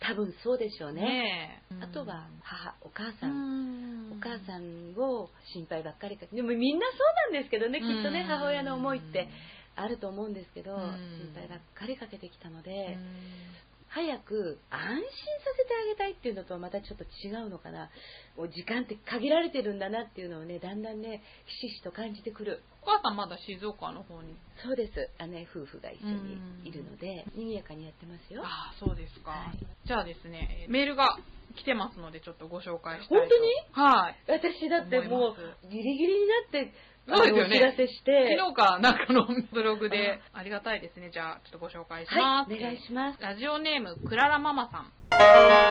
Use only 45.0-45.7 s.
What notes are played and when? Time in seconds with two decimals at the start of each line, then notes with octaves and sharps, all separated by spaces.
45.12 F5
45.19 G#3 D#5
45.34 A#3
45.49 G#3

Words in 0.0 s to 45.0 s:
多分そうでしょうね。ねえあとは母、お母さ。うんんお母さんを心配ばっかりかけでもみんなそうなんですけどね、きっとね、うん母親の思いってあると思うんですけど、うん心配ばっかりかけてきたのうで、ん早く安心させてあげたいっていうのとはまたちょっと違うのかな。もう時間って限られてるんだなっていうのをね、だんだんね、ひしひしと感じてくる。お母さんまだ静岡の方に？そうです。姉夫婦が一緒にいるので、賑やかにやってますよ。ああ、そうですか。はいじゃあですね、メールが来てますので、ちょっとご紹介したいと。本当に？はい。私だってもう、ギリギリになって、あそうですよねのお知らせして、昨日かなんかのブログで、ありがたいですね。じゃあ、ちょっとご紹介します。はい、お願いします。ラジオネーム、クララママさん。